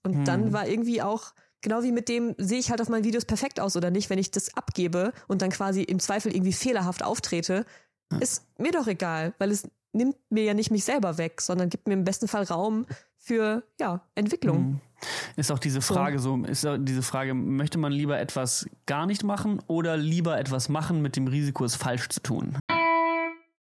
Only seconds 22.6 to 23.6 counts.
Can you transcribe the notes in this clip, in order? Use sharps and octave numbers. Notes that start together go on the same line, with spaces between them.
E4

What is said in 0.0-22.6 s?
Und dann mhm. war irgendwie auch Genau wie mit dem, sehe ich halt auf meinen Videos perfekt aus oder nicht, wenn ich das abgebe und dann quasi im Zweifel irgendwie fehlerhaft auftrete, ja. ist mir doch egal, weil es nimmt mir ja nicht mich selber weg, sondern gibt mir im besten Fall Raum für ja, Entwicklung. Mhm. Ist auch diese Frage so, so ist auch diese Frage, möchte man lieber etwas gar nicht machen oder lieber etwas machen mit dem Risiko, es falsch zu tun?